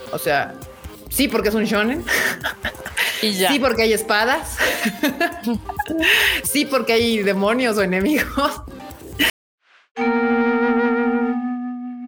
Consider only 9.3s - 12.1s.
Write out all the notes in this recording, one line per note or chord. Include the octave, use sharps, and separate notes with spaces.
A#3 B3 A#4 G5